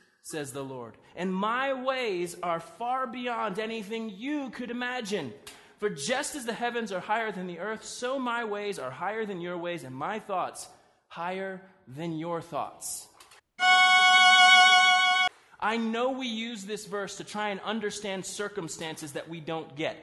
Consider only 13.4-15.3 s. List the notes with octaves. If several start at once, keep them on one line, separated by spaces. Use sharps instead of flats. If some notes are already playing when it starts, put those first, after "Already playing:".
F#5 C#6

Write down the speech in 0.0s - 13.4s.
Says the Lord. And my ways are far beyond anything you could imagine. For just as the heavens are higher than the earth, so my ways are higher than your ways, and my thoughts higher than your thoughts.